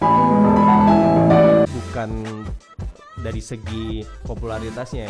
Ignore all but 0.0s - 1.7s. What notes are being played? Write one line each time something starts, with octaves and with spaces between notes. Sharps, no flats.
A1 G#5 B5
B3
G#3
E1 A5
E1 B5
F#5 A5
E1
A5
E3 E5 G#5
A1
A1
A1 D5 F#5
E3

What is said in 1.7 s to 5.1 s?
bukan dari segi popularitasnya